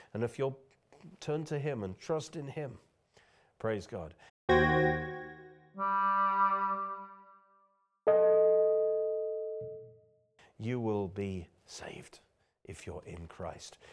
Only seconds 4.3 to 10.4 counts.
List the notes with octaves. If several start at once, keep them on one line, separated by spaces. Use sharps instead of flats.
D#2 F#4 C5 G5 G#6 A#6
G3
A4 D#5